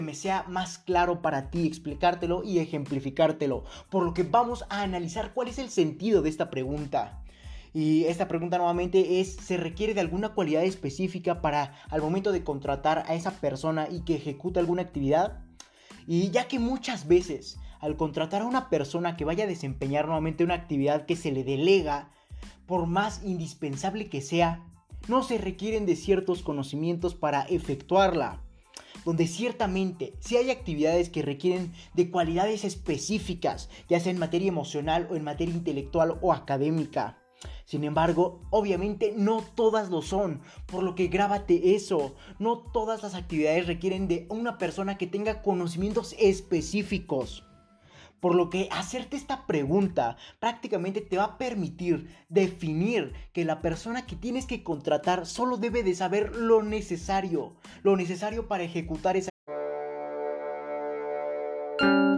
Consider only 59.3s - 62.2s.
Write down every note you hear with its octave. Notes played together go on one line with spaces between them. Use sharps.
D2 D3
G3 C#4 F6